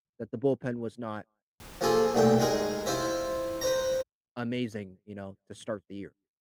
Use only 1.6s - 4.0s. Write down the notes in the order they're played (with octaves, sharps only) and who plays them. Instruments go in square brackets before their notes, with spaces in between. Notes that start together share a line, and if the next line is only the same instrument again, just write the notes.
[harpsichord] F3 A#3 F4 G#4 A4
B1 A#2 A3 G5
G#3 D#4 G#4 A#4
E4 F4 C5 E5
B4 C5 A#5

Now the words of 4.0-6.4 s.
amazing, you know, to start the year,